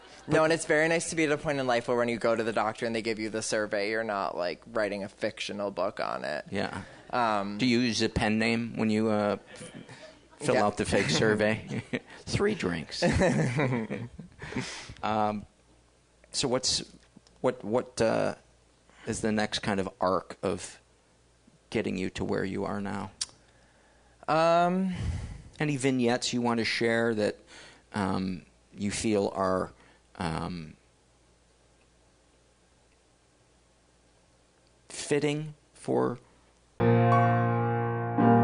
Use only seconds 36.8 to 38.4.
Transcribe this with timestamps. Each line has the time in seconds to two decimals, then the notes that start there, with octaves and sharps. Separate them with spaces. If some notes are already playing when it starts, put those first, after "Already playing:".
Already playing: A#2 F3 A#3
37.12 C#6
38.18 A#2 G3 A#3